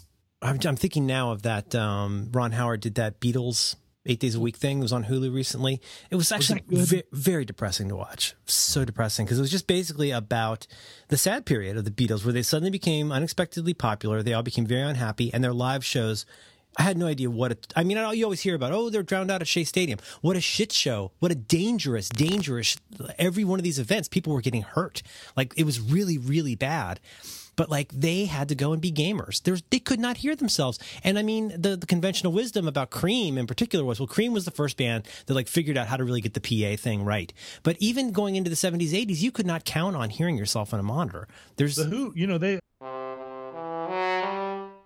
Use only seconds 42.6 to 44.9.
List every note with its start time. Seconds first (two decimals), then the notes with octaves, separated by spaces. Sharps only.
42.81 C3
43.17 C3
43.52 E3
43.87 F#3
44.23 G3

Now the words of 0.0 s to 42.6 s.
I'm, I'm thinking now of that. Um, Ron Howard did that Beatles eight days a week thing. It was on Hulu recently. It was actually good? ve- very depressing to watch. So depressing because it was just basically about the sad period of the Beatles where they suddenly became unexpectedly popular. They all became very unhappy and their live shows. I had no idea what it, I mean, you always hear about, oh, they're drowned out at Shea Stadium. What a shit show. What a dangerous, dangerous, every one of these events, people were getting hurt. Like it was really, really bad. But like they had to go and be gamers. There's, they could not hear themselves. And I mean, the, the conventional wisdom about Cream in particular was, well, Cream was the first band that like figured out how to really get the PA thing right. But even going into the 70s, 80s, you could not count on hearing yourself on a monitor. There's, the Who, you know, they.